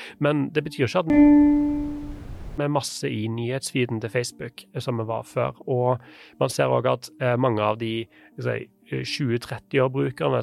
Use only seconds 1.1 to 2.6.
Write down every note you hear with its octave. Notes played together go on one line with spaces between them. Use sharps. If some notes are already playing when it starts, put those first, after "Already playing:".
Already playing: D4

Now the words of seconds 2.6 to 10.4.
vi er masse i nyhetsfeeden til Facebook eh, som vi var før. Og man ser òg at eh, mange av de 20-30-år-brukerne